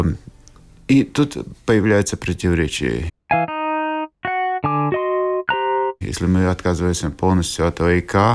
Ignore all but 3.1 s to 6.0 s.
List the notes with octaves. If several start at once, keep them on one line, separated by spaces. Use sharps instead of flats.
E3 F5 G#5
D#4
F#4 F#5
D3 G#5 D6
F#4 D#5 C6
G4 C5 A#5 F#6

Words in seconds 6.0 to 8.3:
Если мы отказываемся полностью от ОИК,